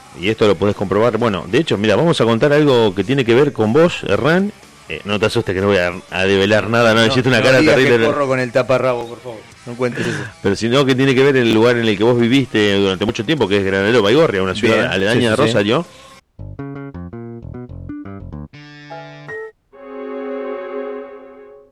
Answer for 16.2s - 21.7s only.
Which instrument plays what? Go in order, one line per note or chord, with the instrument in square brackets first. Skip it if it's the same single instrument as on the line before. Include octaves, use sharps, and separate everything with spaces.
[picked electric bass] G1
C#3
C#3
F2
A#2
E1
B2
F1
D4
G2
F1
D2
[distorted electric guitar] D3
[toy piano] B4 E5 G#5
[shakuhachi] A4 [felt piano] A#6
[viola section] C4 F#4 G#4 C#5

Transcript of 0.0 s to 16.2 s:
y esto lo podés comprobar, bueno, de hecho, mira, vamos a contar algo que tiene que ver con vos, Hernán. Eh, no te asustes que no voy a, a develar nada, no, hiciste una cara digas que terrible. corro con el taparrabo, por favor. No cuentes eso. Pero sino que tiene que ver el lugar en el que vos viviste durante mucho tiempo, que es Granadero Baigorria, una ciudad Bien, aledaña sí, de sí, sí. Rosario.